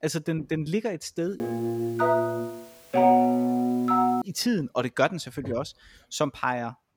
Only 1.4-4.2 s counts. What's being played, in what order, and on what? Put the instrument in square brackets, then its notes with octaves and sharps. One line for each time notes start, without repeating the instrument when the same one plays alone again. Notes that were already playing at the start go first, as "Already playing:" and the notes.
Already playing: [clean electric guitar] A#2 [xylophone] G#4 B4
[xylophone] B4 E5 A#5 D#6 F#6
[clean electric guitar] B2 [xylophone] C#5 F#5 A#5
[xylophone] F#5 A#5 E6